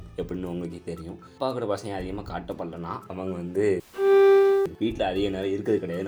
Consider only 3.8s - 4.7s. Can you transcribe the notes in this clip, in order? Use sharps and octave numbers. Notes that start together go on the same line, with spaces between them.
G4